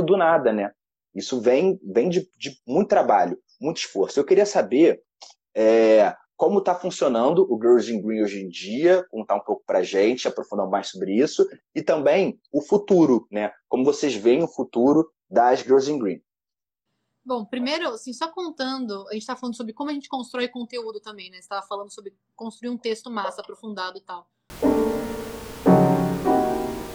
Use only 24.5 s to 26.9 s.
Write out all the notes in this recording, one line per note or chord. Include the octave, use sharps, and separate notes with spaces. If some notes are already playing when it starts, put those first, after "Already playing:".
A3 A#3 C4 D4 A4
C#3 F3 F#3 D#4 G4 A4
A#3 C4 D#4 E4 F#4 G4